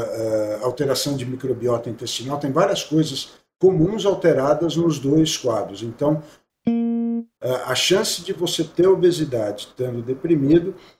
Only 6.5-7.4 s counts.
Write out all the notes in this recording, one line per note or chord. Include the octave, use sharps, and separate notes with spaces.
A#3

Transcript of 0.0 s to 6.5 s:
alteração de microbiota intestinal, tem várias coisas comuns alteradas nos dois quadros. Então,